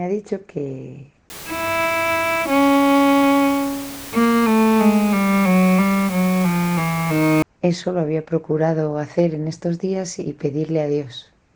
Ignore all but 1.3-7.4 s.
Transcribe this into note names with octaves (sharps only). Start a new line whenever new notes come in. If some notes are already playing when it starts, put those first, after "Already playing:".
E4
C#4
A#3
A3
G#3
G3
F#3
G3
F#3
F3
E3
D#3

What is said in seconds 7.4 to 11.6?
eso lo había procurado hacer en estos días y pedirle a Dios.